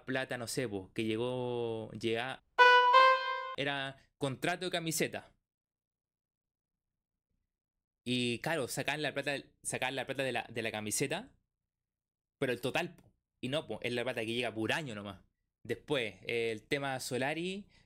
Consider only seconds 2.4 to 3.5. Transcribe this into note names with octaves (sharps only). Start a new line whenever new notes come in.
B4
C5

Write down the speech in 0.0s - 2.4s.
plata, no sé, que llegó, llega,